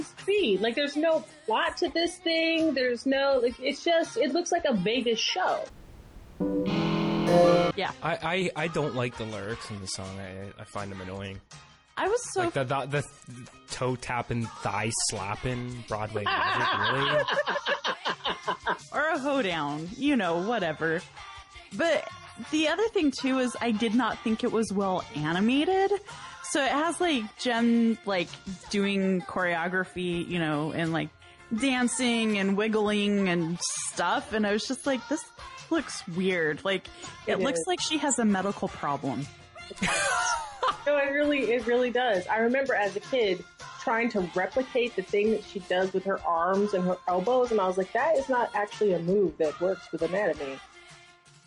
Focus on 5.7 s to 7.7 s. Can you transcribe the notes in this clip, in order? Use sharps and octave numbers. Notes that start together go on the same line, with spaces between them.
F#3 D4 B4
E3 F#3 G#3
D#3 F3
D#4 G4 A#4 D6